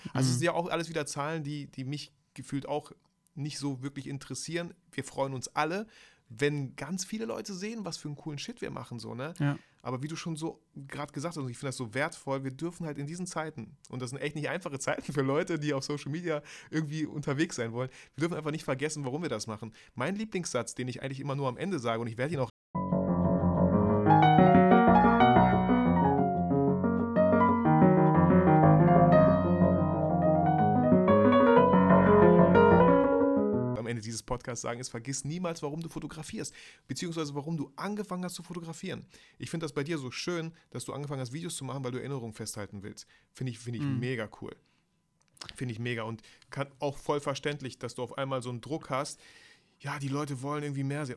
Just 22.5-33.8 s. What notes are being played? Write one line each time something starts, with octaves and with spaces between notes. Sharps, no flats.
F#1 B5
F#1
F2
F#1
F2
F#1
G#2
G#2
D#3 G#5
D#3 F#5
F#3
F5
F#3
A#3 F#5
B1
G#5
A#3
B2 F#5
B1
B1
B3
F2
A#5
C#3 G#5
F#5
F#3 F5
F2
C#3
F#2
A#3
A#3
F#2 D#5
A#3
B5
A#3
D#3
F#3
D#3
F2
F#3
D#3
G#1
F3
F5
G#1
F#2 D#5
F#2
F3
F#1
D#3
D#3
D#5
F2 F5
D#3 D#5
F5
D#3 F#5
G#2 F#5
B3
D#5
F#3
G#2 C#5
B3
C#5
B3
A#4
F#1 B4
F#2
F#1
G#3
F3
F#1
G#3 A#4
A#1
B4
C#4
C#4 B4
A#4
C#4 B4
G#3
B2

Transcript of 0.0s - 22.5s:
Also mhm. es sind ja auch alles wieder Zahlen, die, die mich gefühlt auch nicht so wirklich interessieren. Wir freuen uns alle, wenn ganz viele Leute sehen, was für einen coolen Shit wir machen, so, ne? Ja. Aber wie du schon so gerade gesagt hast, und ich finde das so wertvoll, wir dürfen halt in diesen Zeiten, und das sind echt nicht einfache Zeiten für Leute, die auf Social Media irgendwie unterwegs sein wollen, wir dürfen einfach nicht vergessen, warum wir das machen. Mein Lieblingssatz, den ich eigentlich immer nur am Ende sage, und ich werde ihn auch